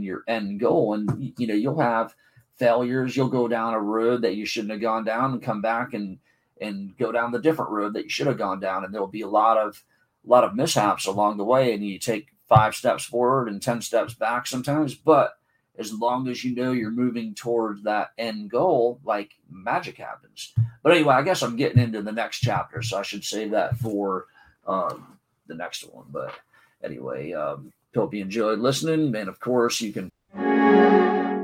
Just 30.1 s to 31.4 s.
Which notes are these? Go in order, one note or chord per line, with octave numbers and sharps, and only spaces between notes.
G3 A3 A#3 C#4 F#4 G#4